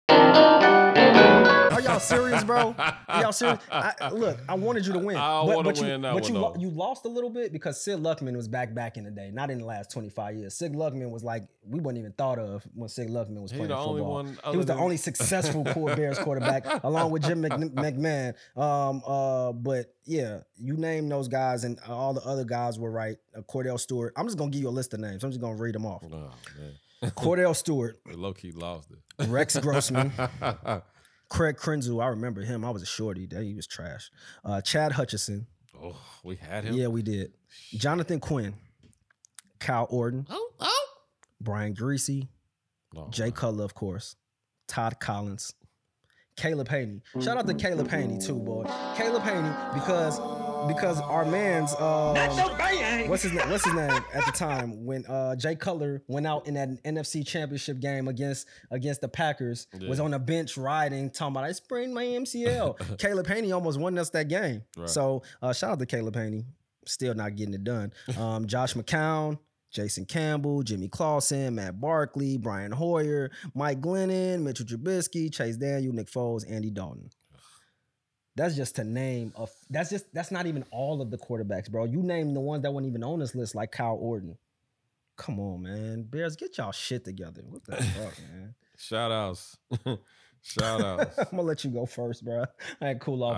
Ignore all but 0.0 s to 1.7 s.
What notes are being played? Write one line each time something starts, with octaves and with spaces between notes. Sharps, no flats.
D#3 F3 C4 D4 A#4
D4 D#4 F4
G3 D5 F#5
D3 A#3 C4
D#2 F#3 G#3 B4
B4 C#5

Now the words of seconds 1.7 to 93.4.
Are y'all serious, bro? Are y'all serious? I, look, I wanted you to win. I but, wanna but you, win that but one, you, lo- you lost a little bit because Sid Luckman was back back in the day, not in the last twenty five years. Sid Luckman was like we weren't even thought of when Sid Luckman was He playing the only football. one he was the than- only successful core Bears quarterback, along with Jim McMahon. Um, uh, but yeah, you name those guys, and all the other guys were right. Uh, Kordell Stewart. I'm just gonna give you a list of names. I'm just gonna read them off. Oh man, Kordell Stewart, low key lost it. Rex Grossman, Craig Krenzel. I remember him. I was a shorty. That he was trash. Uh, Chad Hutchinson. Oh, we had him. Yeah, we did. Jonathan Quinn, Kyle Orton, Oh, oh. Brian Griese, No. Jay Cutler, of course, Todd Collins, Caleb Hanie. Shout out to Caleb Hanie too, boy. Caleb Hanie because because our man's uh, what's his name? What's his name at the time when uh, Jay Cutler went out in that NFC Championship game against against the Packers was on the bench riding talking about I sprained my MCL. Caleb Hanie almost won us that game. Right. So uh, shout out to Caleb Hanie. Still not getting it done. Um, Josh McCown. Jason Campbell, Jimmy Clausen, Matt Barkley, Brian Hoyer, Mike Glennon, Mitchell Trubisky, Chase Daniel, Nick Foles, Andy Dalton. That's just to name a. That's just that's not even all of the quarterbacks, bro. You name the ones that weren't even on this list, like Kyle Orton. Come on, man. Bears, get y'all shit together. What the fuck, man? Shout outs. shout outs. I'm gonna let you go first, bro. I had cool off.